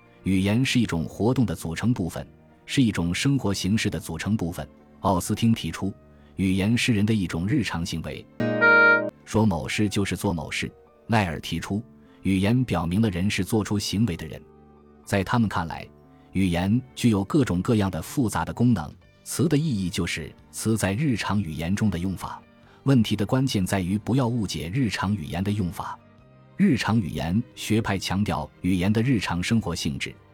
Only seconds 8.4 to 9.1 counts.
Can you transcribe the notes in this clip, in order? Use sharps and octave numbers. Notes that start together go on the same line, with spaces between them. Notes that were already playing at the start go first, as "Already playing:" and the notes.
Already playing: A#2 G#3 D#4
A#4